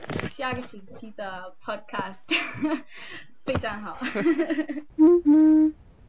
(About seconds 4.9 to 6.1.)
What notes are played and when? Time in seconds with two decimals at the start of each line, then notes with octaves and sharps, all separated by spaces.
4.99 D#4
5.07 F4
5.26 D4
5.34 D#4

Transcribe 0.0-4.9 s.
下个星期的 Podcast 非常好。